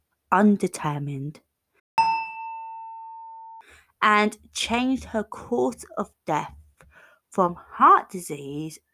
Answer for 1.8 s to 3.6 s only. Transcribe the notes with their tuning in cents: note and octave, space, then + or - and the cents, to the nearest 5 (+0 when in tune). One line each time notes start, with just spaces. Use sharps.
A5 +40